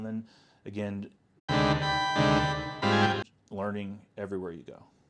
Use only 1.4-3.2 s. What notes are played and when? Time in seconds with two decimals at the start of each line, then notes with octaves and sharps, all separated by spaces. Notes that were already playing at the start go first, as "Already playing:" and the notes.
1.49 D2 C3 D#3 G#3 D4 G5 B5
1.82 G5 B5
2.15 D2 C3 D#3 G#3 D4
2.82 G#2 G3 C4 F4 B5
2.92 G#5
3.02 G5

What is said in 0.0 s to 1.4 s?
then again,